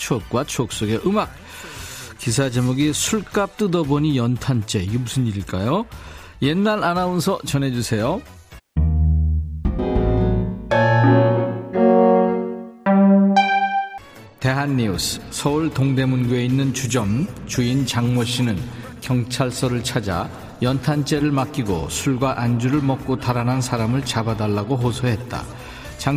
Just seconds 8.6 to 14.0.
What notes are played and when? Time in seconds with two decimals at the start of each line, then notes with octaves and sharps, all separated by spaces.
8.77 D#2
9.65 F3 F4
9.79 B2 C4 G#4
9.95 A1 G3 G#3 C4
10.17 F#3 A3
10.71 A#2 A3 C#5 D5 G#5
11.04 F#3 B3 C#4 F#4
11.74 F#3 A#3
12.86 G3
13.36 G5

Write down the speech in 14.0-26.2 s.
대한뉴스 서울 동대문구에 있는 주점 주인 장모 씨는 경찰서를 찾아 연탄재를 맡기고 술과 안주를 먹고 달아난 사람을 잡아달라고 호소했다. 장